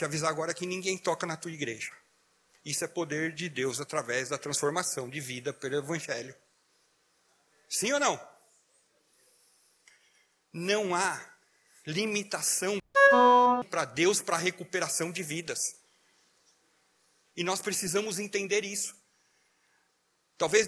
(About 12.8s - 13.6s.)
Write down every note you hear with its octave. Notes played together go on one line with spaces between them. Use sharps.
C#5
B3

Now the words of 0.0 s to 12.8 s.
avisar agora que ninguém toca na tua igreja. Isso é poder de Deus através da transformação de vida pelo Evangelho. Sim ou não? Não há limitação